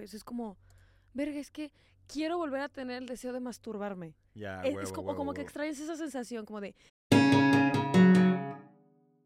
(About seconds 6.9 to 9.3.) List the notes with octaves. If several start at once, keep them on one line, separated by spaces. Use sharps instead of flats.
C#3 C#4
C#3
C#3
C#3
F#3
C#3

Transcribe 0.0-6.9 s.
O sea, es como, verga, es que quiero volver a tener el deseo de masturbarme. Ya, es, es huevo, como, huevo, como que extrañas esa sensación, como de,